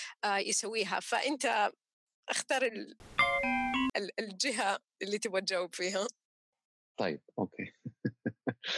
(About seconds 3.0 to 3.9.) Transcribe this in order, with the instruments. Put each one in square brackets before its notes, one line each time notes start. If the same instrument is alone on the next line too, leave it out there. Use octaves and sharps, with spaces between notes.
[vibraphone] C#5 [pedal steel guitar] F5 C6 D6 [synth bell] C7
[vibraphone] B3 [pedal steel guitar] G5
[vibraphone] C4 [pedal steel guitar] B5 C#6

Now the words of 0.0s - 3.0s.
آه، يسويها. فأنت اختار